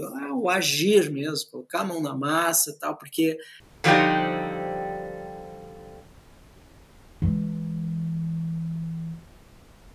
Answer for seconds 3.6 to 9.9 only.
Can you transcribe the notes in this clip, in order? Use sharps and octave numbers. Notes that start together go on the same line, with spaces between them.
D3 F3 G3 C4 D#4 G4
E3 G#3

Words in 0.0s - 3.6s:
É o agir mesmo, colocar a mão na massa e tal, porque